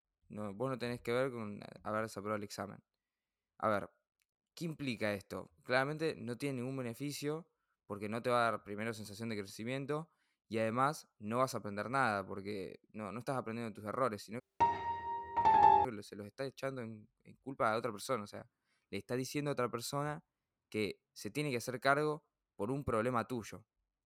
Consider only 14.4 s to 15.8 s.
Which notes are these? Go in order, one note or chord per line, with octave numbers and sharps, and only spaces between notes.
A#5
A#5
A5
G#5
A5